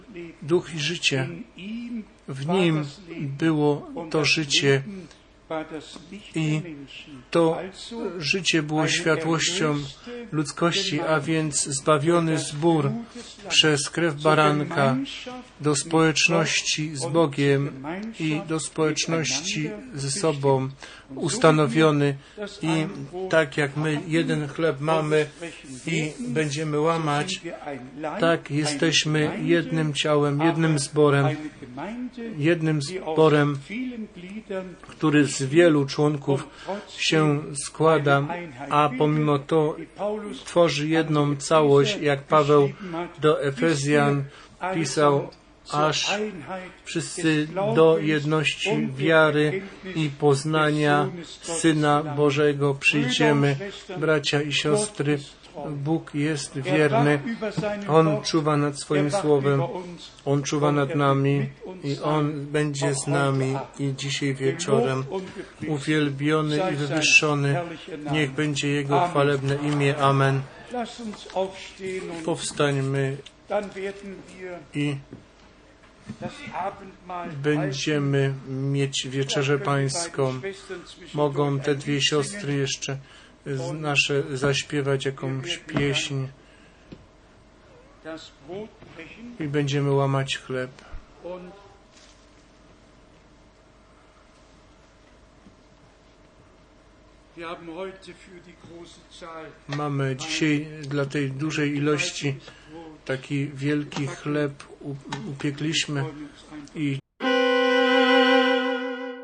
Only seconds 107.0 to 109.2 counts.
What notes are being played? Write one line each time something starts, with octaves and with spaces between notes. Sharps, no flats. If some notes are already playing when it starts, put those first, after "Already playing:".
C4 B4